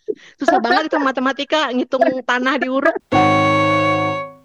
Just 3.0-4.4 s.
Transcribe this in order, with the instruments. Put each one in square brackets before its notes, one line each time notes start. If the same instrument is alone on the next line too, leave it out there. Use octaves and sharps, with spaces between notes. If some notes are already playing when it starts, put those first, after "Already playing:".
[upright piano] G#1 D#3 F#5 [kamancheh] C#5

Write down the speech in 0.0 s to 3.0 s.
Susah banget itu matematika ngitung tanah diuruk.